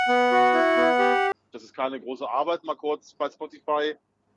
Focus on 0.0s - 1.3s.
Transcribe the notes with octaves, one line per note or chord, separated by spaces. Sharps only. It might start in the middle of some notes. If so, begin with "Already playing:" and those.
Already playing: F#5
B3
F#4
E4
B3
G4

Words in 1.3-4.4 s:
das ist keine große Arbeit, mal kurz bei Spotify